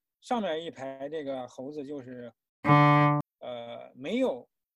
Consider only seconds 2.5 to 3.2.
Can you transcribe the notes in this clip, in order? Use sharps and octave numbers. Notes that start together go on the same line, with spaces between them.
D3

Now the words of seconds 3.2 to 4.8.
呃没有